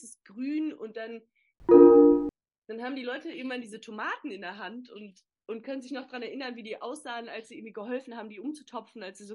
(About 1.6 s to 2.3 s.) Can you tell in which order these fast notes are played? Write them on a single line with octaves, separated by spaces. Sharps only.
F4 A#4 D4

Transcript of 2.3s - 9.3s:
dann haben die Leute irgendwann diese Tomaten in der Hand und, und können sich noch dran erinnern, wie die aussahen, als sie irgendwie geholfen haben, die umzutopfen, als sie so